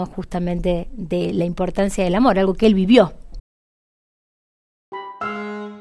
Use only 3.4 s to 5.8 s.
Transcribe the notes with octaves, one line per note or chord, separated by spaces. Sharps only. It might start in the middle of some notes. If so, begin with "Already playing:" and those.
G4 B5
G#3 F5 E6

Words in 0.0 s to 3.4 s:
justamente de la importancia del amor, algo que él vivió.